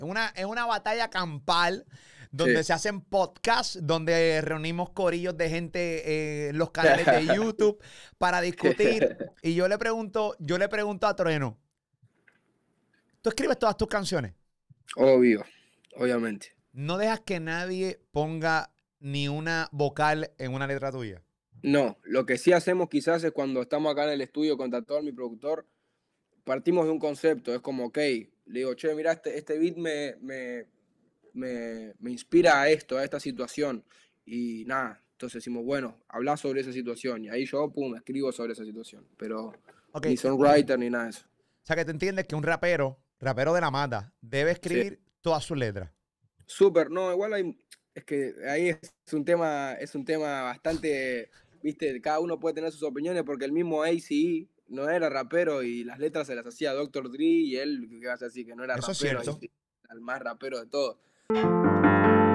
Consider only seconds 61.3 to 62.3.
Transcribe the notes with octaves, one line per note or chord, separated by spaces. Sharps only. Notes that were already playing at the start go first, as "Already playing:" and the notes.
Already playing: A3
F3
G2
G2
A3